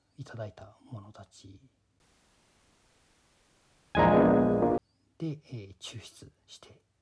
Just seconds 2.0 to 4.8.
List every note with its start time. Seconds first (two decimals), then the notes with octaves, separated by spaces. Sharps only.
3.95 A#1 D#2 E3 G#3 G#5 A#5
4.14 B3 D4
4.62 A#3 D4 F4